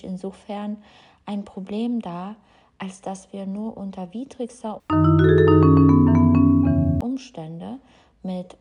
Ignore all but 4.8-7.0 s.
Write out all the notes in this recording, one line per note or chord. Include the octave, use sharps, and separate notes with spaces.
F#2 D#3 D#4
E4
F#4
A4
G#4
A4
F#2 D#3 D#4
C#4
C#4
B3
F#2 E3
B3
C#4
E2 C#3 E3